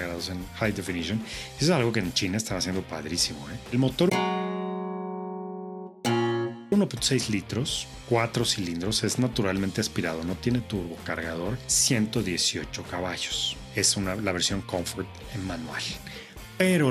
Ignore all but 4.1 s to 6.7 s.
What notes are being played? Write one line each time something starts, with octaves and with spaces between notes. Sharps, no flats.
F#3 G#3
A#2 C#4